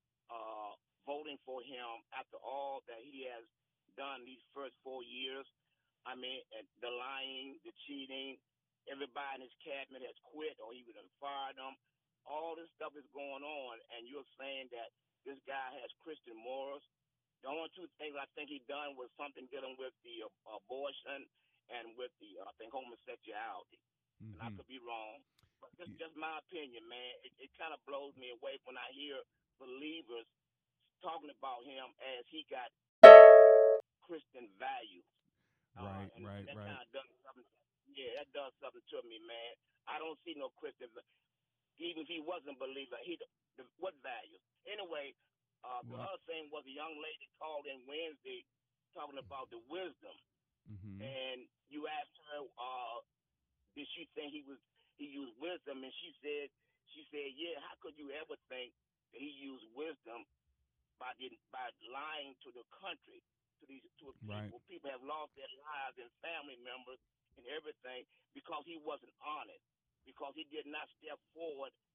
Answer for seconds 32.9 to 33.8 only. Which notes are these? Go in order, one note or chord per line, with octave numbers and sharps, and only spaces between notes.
A4 C#5 D#5 E5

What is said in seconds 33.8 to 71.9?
Christian values. Right, uh, right, that right. Kind of does something, yeah, that does something to me, man. I don't see no Christian. Even if he wasn't a believer, he the, what values? Anyway, uh, the Well- other thing was a young lady called in Wednesday talking about the wisdom, Mm-hmm. and you asked her, uh, did she think he was he used wisdom, and she said she said, yeah. How could you ever think that he used wisdom by the, by lying to the country, to these to people? Right. People have lost their lives and family members and everything because he wasn't honest, because he did not step forward